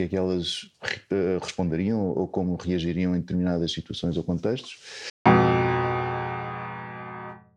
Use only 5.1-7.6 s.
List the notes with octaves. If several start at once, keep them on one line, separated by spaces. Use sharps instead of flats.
F2 G#2 B2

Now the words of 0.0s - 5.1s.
é que elas uh, responderiam ou como reagiriam em determinadas situações ou contextos.